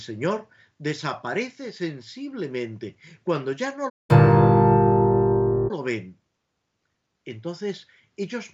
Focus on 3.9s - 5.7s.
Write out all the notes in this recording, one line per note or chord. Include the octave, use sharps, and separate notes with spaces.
G1 A#2 A5